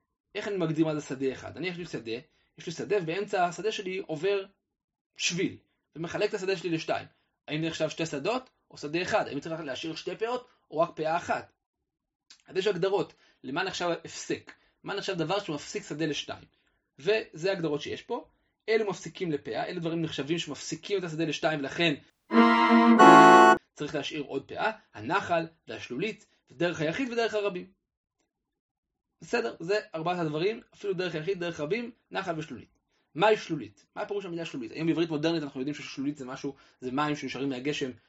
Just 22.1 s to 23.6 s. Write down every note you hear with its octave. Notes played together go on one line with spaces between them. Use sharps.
A#3 E4 C6
E3 A3 C#4 F4 F#4 F#6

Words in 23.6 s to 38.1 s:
צריך להשאיר עוד פאה, הנחל והשלולית ודרך היחיד ודרך הרבים. בסדר, זה ארבעת הדברים, אפילו דרך היחיד, דרך רבים, נחל ושלולית. מהי שלולית? מה פירוש המילה שלולית? היום בעברית מודרנית אנחנו יודעים ששלולית זה משהו, זה מים שנשארים מהגשם